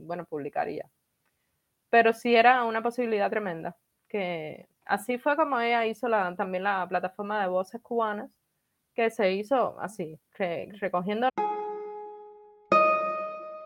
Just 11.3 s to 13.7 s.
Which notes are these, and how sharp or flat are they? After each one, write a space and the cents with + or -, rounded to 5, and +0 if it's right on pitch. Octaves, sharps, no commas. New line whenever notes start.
G#4 +15
D#5 +0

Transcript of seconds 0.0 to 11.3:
bueno, publicaría. Pero sí era una posibilidad tremenda. Que así fue como ella hizo la, también la plataforma de voces cubanas, que se hizo así, recogiendo